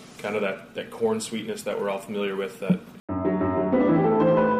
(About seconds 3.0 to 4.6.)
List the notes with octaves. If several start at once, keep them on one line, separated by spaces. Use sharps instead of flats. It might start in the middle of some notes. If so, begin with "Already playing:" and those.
F#2
F#3
F#2
F#3
A2 B3
D4
E3 E4
G4
A2 A4
E3 C5
A2 B4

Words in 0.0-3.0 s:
kind of that, that corn sweetness that we're all familiar with. That